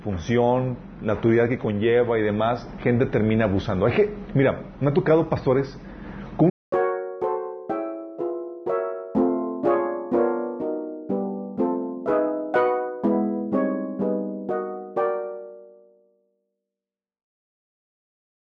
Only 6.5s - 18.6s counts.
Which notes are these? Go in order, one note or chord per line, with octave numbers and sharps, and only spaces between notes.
F#4 A#4 C#5
F#4 A4 C5
E4 G#4 C#5 E5 G5
F4 G#4 B4 E5
F#4 A#4 C#5 E5
A3 C4 F4
D4 F4 G#4 C#5
B3 D4 F4 A#4 C#5
D#4 F#4 A#4
G3 B3 D4 G4 B4
A3 C4 F4 A4 C5
D#4 G#4 B4 E5
F#4 B4 D#5 F#5
G#3 B3 E4
G3 C4 D#4 G#4 C#5
G3 B3 D#4 G#4 B4
F#4 A#4 D#5 F#5
F#4 A#4 D5 G5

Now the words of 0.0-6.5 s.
función, la autoridad que conlleva y demás, gente termina abusando. Hay que, mira, me ha tocado pastores con